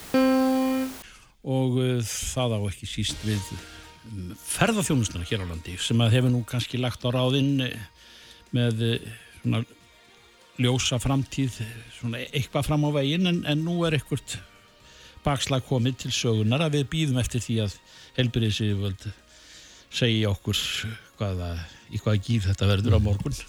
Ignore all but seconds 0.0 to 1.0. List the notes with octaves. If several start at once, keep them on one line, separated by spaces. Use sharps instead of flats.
C4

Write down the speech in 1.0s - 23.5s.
Og uh, það á ekki síst við um, ferðarþjónustuna hér á landi sem að hefur nú kannski lagt á ráðinn uh, með svona ljósa framtíð svona eitthvað fram á veginn en, en nú er ekkert bakslag komið til sögunar að við býðum eftir því að helbriðsi völd segja okkur hvaða, í hvaða gýr þetta verður á morgun.